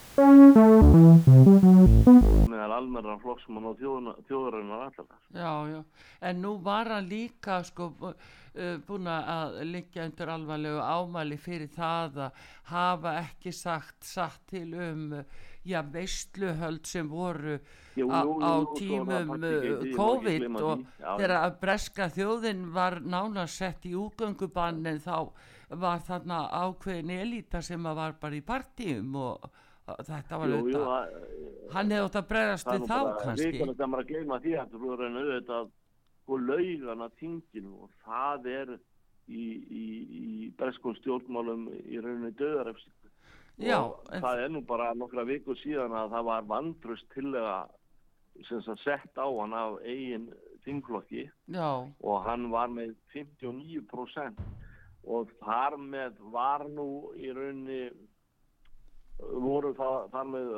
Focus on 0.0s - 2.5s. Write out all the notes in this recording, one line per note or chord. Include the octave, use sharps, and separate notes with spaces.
C#4
A3
D2
E3
C3
G3
F#3
A1
B3
G#1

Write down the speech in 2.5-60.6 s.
meðal almenna flokksmann og þjóðarinnar allar. Já, já, en nú var hann líka sko uh, búin að liggja undir alvarlegu ámæli fyrir það að hafa ekki sagt satt til um já, veistluhöld sem voru á, jú, jú, á svo tímum COVID og. Já, þegar að breska þjóðin var nánast sett í úgöngubann en þá var þarna ákveðin elita sem var bara í partíum og þetta var auðvitað hann hefði ótt að bregðast við þá bara kannski. vikanlega þegar maður að gleyma því að þú er enn auðvitað sko laugana þinginu og það er í, í, í breskum stjórnmálum í rauninni döðarefsing Já, og það er nú bara nokkra vikur síðan að það var vandrust sem sagt sett á hann af eigin þingflokki. Já, og hann var með 59% og þar með var nú í rauninni voru það, þar með